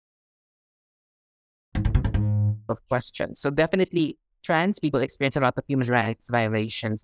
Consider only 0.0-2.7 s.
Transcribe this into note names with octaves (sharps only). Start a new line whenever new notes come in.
G#2
A2
B2
A2
G#2